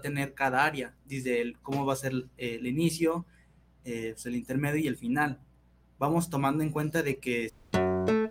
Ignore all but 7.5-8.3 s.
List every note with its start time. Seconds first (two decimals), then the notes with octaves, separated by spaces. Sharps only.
7.74 F#2
8.08 A3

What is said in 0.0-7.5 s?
tener cada área, desde el, cómo va a ser el, inicio, eh, pues, el intermedio y el final. Vamos tomando en cuenta de que